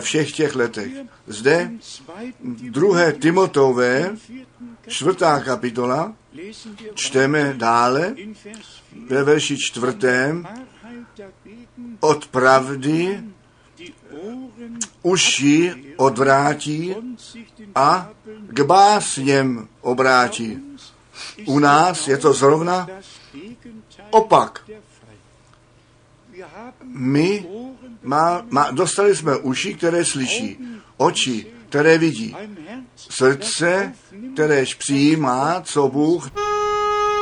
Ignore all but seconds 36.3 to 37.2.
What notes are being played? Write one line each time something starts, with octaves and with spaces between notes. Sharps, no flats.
G#4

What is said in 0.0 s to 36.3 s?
všech těch letech. Zde druhé Timotové, čtvrtá kapitola, čteme dále ve verši čtvrtém, od pravdy uši odvrátí a k básněm obrátí. U nás je to zrovna opak. My má, má, dostali jsme uši, které slyší, oči, které vidí, srdce, kteréž přijímá, co Bůh